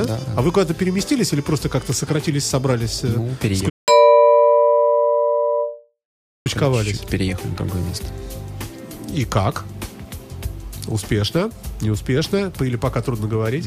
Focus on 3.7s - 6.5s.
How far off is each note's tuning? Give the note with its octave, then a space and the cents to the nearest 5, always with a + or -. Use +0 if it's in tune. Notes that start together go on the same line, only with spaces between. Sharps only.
A#4 +0 D5 +0 B5 +0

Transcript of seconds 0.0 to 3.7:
Да, да. А вы куда-то переместились или просто как-то сократились, собрались, э, Ну, переехали.